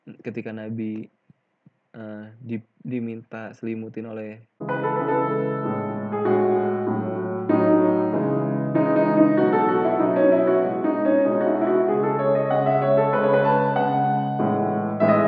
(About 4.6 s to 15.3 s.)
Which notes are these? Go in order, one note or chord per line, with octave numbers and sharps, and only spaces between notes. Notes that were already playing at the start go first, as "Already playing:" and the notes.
Already playing: C#3 E3 G#3
B4
A4
C#3 E3 G#3 B4
A4
A2 G#3
G#4
A2 G#3 F#4
A2 F#3
A2 F#3 D#4
C#3 E3 G#3
C#3 E3 G#3 D#4
D#4
D#4
B2 F#3 F#4
A4
F#4
E4
B2 F#3 D#4
C#4
E4
F#4
B2 G#3
D#4
C#4
B2 G#3 D#4
F#4
E4
E4
F#4
C#3 G#3 G#4
A4
C#5
D#5
C#3 G#3 F#5
E5
C#5
A4
C#3 G#3 B4
C#5
B4
A5
C#3 G#3 F#5
A2 E3 G#3
A2 E3 G#3 E5
D#5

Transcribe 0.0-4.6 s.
ketika Nabi eh, di, diminta selimutin oleh